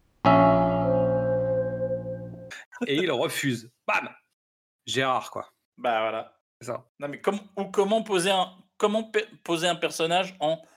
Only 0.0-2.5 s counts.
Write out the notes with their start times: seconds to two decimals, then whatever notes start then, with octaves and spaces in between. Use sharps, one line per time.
0.25 A#1 C#4 E5
0.83 C5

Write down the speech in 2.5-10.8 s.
et il refuse. Bam Gérard, quoi. Bah voilà. C'est ça. Non, mais comme, ou comment poser un, comment poser un personnage en